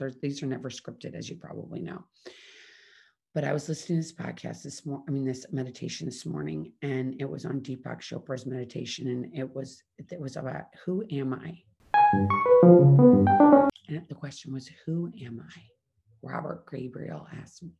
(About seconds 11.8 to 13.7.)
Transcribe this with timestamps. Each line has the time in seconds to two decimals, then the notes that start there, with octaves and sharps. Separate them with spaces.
11.94 G#5
12.13 G2
12.30 C#6
12.46 B4
12.63 F3
12.79 C#3
12.99 B3
13.13 G2
13.27 G5
13.40 D4
13.53 C#4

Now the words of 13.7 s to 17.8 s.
And the question was, Who am I? Robert Gabriel asked